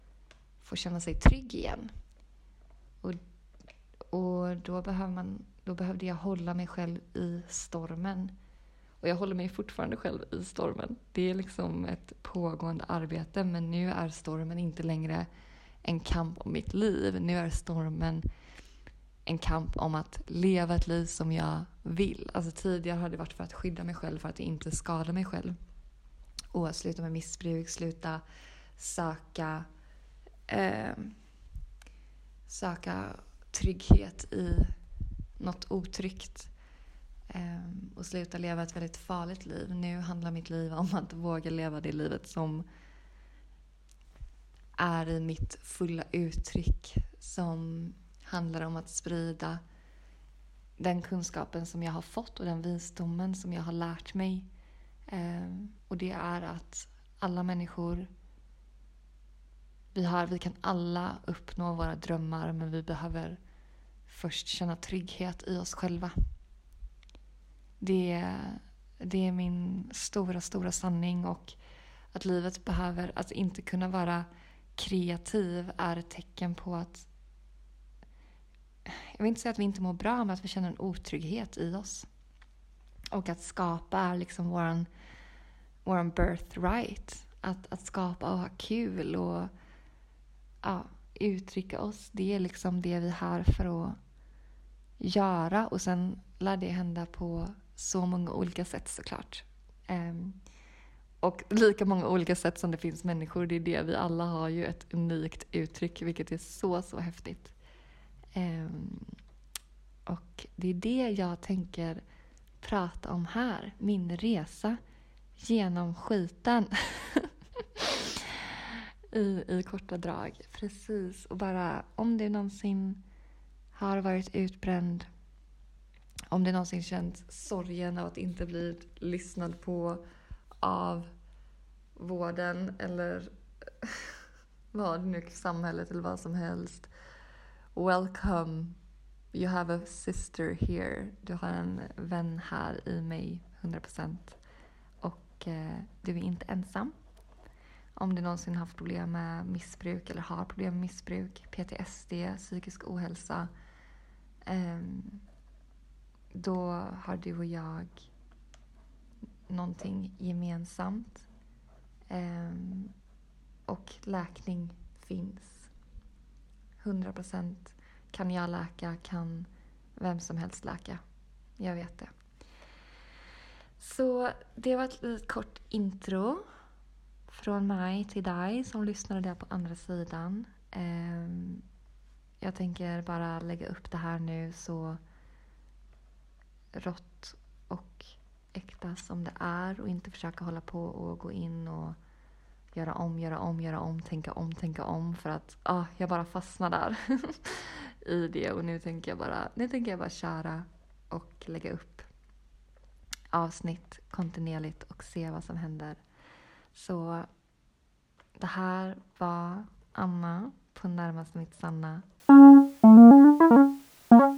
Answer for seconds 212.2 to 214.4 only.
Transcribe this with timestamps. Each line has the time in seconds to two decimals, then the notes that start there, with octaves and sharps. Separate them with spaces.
212.29 C#4
212.84 A3
212.97 A#3
213.11 C#4
213.24 D4
213.40 E4
213.51 A#3
213.56 C#4
214.11 A#3
214.19 C#4